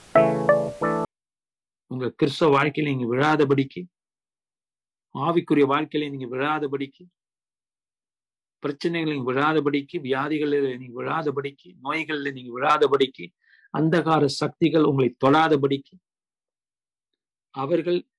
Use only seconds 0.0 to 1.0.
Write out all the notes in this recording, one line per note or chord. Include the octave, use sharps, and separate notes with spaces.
C#3 E3 A3 C#4 E5
D5
E3 A3 D4 A4 D5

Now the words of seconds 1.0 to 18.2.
உங்க கிறிஸ்தவ வாழ்க்கையில நீங்க விழாதபடிக்கு ஆவிக்குரிய வாழ்க்கையில நீங்க விழாதபடிக்கு பிரச்சனைகள் நீங்க விழாதபடிக்கு வியாதிகள்ல நீங்க விழாதபடிக்கு நோய்கள்ல நீங்க விழாதபடிக்கு அந்தகார சக்திகள் உங்களை தொழாதபடிக்கு அவர்கள்